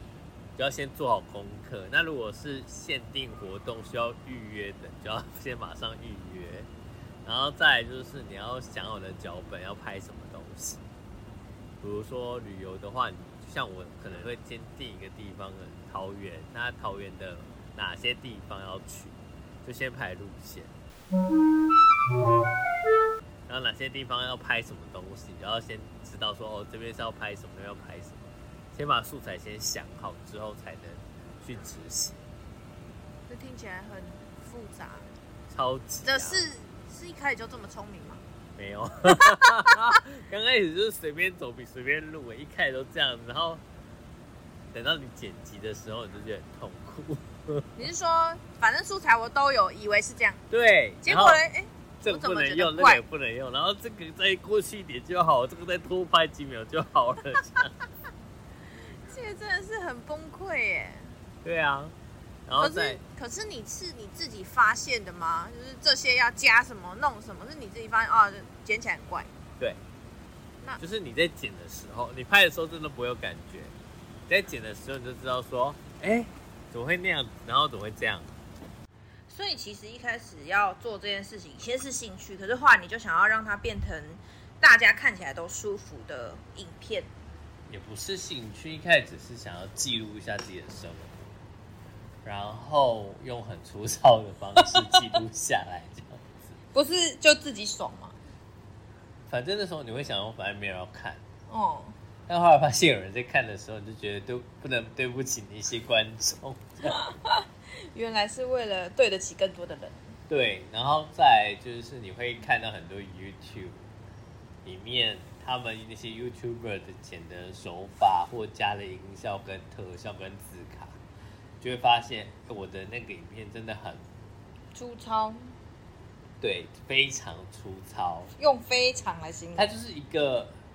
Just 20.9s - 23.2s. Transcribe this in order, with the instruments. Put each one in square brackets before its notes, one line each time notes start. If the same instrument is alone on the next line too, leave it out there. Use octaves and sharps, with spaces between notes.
[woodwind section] F#3
D#4
E6
D6
B2
A#2
F#5
F5
A4